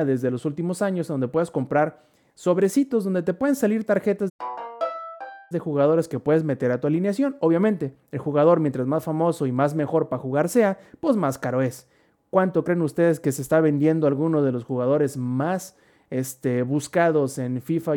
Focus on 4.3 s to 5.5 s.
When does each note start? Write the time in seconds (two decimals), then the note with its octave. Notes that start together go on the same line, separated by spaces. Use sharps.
4.40 B2
4.57 A#3
4.81 E5
5.20 G5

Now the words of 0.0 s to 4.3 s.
desde los últimos años donde puedes comprar sobrecitos donde te pueden salir tarjetas